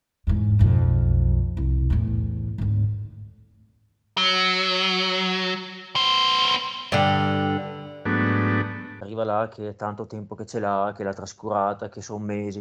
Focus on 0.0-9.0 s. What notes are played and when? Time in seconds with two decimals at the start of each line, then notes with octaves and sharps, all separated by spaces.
0.27 E2 G#2
0.59 B1 F2
1.57 C2
1.90 E2 A2
2.58 G#1 D2
4.17 F#3
5.96 B3 C5
6.92 G2 D3
8.05 G#2 F#3 A3 B3 D4